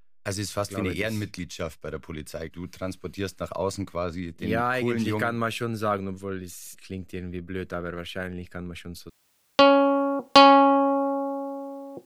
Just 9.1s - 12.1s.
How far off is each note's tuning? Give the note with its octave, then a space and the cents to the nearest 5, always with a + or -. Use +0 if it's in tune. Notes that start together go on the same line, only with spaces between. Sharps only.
C#4 +5
C#4 -5